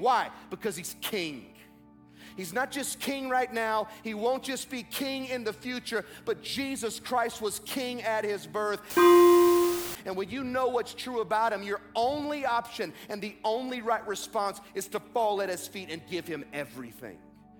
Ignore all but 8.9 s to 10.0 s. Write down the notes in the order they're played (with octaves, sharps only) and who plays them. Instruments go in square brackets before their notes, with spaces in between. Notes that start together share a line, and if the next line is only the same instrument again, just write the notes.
[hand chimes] F4 C6 D#6